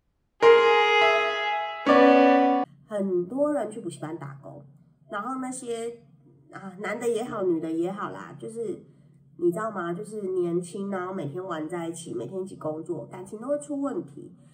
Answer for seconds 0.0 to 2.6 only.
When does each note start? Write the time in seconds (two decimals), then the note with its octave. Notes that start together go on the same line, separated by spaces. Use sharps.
0.42 G#4 A#4 C6
1.01 E5
1.86 B3 C#4 D5